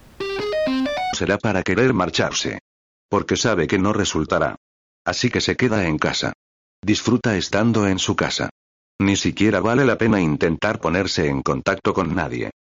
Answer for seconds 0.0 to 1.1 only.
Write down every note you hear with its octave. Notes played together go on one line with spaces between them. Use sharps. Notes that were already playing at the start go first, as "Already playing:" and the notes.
G4
G#4
D#5
C4
D5
F#5